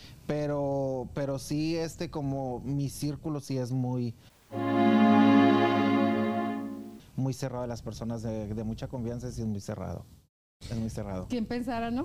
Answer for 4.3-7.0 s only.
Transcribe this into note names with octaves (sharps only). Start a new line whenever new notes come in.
A2 G#3 C#4 F4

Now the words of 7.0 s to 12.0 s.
muy cerrado las personas de, de mucha confianza, sí es muy cerrado. Es muy cerrado. ¿Quién pensara, no?